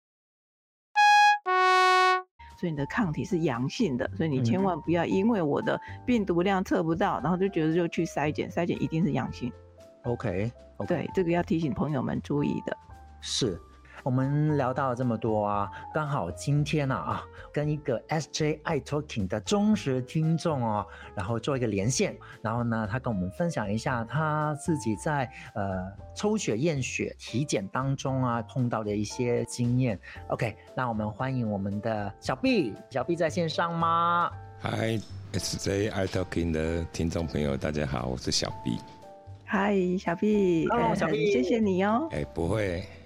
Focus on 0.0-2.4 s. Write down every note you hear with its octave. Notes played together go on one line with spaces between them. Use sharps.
G#5
F#4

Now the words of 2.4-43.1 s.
所以你的抗体是阳性的，所以你千万不要因为我的病毒量测不到，然后就觉得就去筛检，筛检一定是阳性。OK，对，这个要提醒朋友们注意的。是。我们聊到了这么多啊，刚好今天呢啊，跟一个 SJ i Talking 的忠实听众哦，然后做一个连线，然后呢，他跟我们分享一下他自己在呃抽血验血体检当中啊碰到的一些经验。OK，那我们欢迎我们的小 B，小 B 在线上吗？Hi，SJ i Talking 的听众朋友，大家好，我是小 B。嗨，小 B，哦，小 B，谢谢你哦。哎，不会。